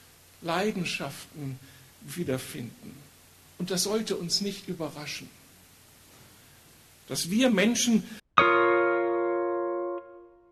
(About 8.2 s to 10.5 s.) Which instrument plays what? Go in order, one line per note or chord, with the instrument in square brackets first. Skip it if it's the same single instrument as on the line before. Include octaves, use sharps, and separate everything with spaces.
[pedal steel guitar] F4 A#4 C#5 D#6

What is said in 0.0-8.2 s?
Leidenschaften wiederfinden. Und das sollte uns nicht überraschen. Dass wir Menschen